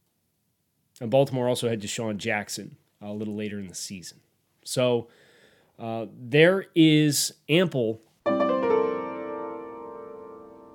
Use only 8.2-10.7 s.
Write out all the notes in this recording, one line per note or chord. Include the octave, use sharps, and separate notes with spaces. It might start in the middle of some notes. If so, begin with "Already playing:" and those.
A2 G3 C4 D5
D5
C5
A#4
A4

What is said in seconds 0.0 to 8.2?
And Baltimore also had DeSean Jackson a little later in the season. So uh, there is ample